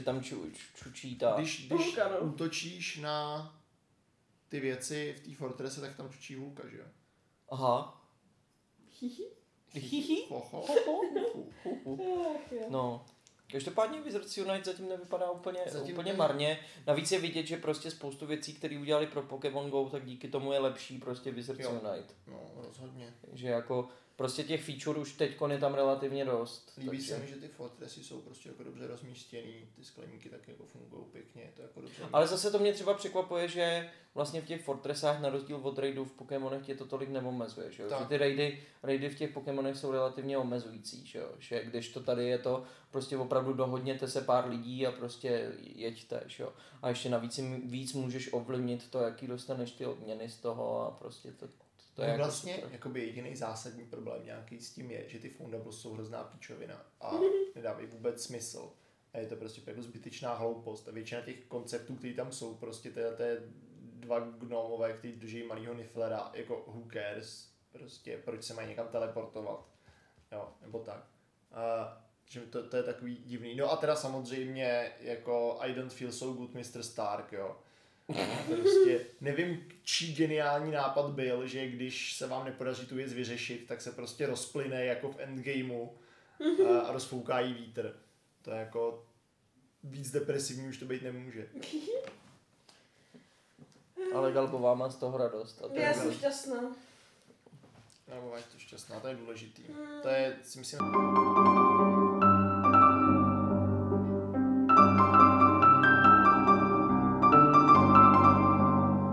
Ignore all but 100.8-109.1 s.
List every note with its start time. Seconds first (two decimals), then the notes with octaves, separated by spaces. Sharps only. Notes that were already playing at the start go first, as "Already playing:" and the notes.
Already playing: G3 D6
100.94 G3 C6
101.16 C6
101.36 G3 D6
101.46 C6
101.56 D6
101.79 G3
102.21 G2 E6
102.64 C4 D6
102.73 E6
102.81 D6
103.07 G1
103.50 G2
103.91 G3
104.34 C4
104.69 E6
104.77 G2 D6
104.98 C6
105.14 E6
105.19 C4 D6
105.40 D6
105.62 C3 E6
105.83 G6
106.04 C2 E6
106.25 D6
106.47 G3 D6
106.89 C2
107.22 D6
107.32 D3 E6
107.54 D6
107.68 D6
107.74 G1 C6
107.95 E6
108.04 D6
108.14 G1 C6
108.24 D6
108.59 G1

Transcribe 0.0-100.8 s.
tam ču, ču, čučí ta... Když, když Hulka, no. útočíš na ty věci v té fortrese, tak tam čučí hulka, že jo? Aha. Hihi. No. Každopádně Wizards Unite zatím nevypadá úplně, Zatím úplně ne. marně. Navíc je vidět, že prostě spoustu věcí, které udělali pro Pokémon Go, tak díky tomu je lepší prostě Wizards Jo. Unite. No, rozhodně. Takže jako prostě těch feature už teď je tam relativně dost. Líbí takže... se mi, že ty fortresy jsou prostě jako dobře rozmístěný, ty skleníky tak jako fungují pěkně, je to jako dobře. Ale zase to mě třeba překvapuje, že vlastně v těch fortresách na rozdíl od raidů v Pokémonech tě to tolik neomezuje, že, jo? Že ty raidy, raidy v těch Pokémonech jsou relativně omezující, že, jo? že když to tady je to prostě opravdu dohodněte se pár lidí a prostě jeďte, že jo? a ještě navíc víc můžeš ovlivnit to, jaký dostaneš ty odměny z toho a prostě to, to je no jako vlastně super. jakoby jediný zásadní problém nějaký s tím je, že ty fundables jsou hrozná píčovina a nedávají vůbec smysl. A je to prostě jako zbytečná hloupost. A většina těch konceptů, které tam jsou, prostě je, to je dva gnomové, kteří drží malýho niflera, jako who cares, prostě proč se mají někam teleportovat, jo, nebo tak. A, že to, to, je takový divný. No a teda samozřejmě jako I don't feel so good Mr. Stark, jo. Prostě nevím, čí geniální nápad byl, že když se vám nepodaří tu věc vyřešit, tak se prostě rozplyne jako v endgameu a, a rozfouká jí vítr. To je jako víc depresivní už to být nemůže. Ale Galbová má z toho radost. A to Já je jsem šťastná. Nebo je to šťastná, to je důležitý. To je, si myslím,